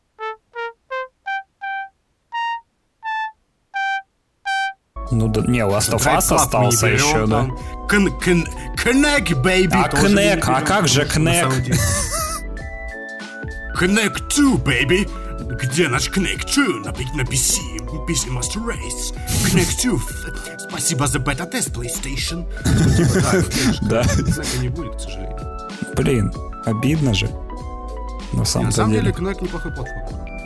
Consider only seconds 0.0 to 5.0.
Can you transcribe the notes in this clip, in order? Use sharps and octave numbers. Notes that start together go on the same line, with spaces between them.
A4
A#4
C5
G5
G5
A#5
A5
G5
G5